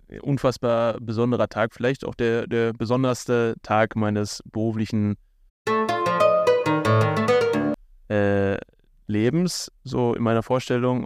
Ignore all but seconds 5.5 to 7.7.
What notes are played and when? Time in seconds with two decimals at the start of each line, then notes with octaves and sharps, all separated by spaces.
5.67 A3
5.89 F4
6.06 F3
6.20 D#5
6.47 B4
6.66 D#3
6.85 A2
7.01 D#3
7.17 A3
7.28 B3
7.41 A#4
7.53 D2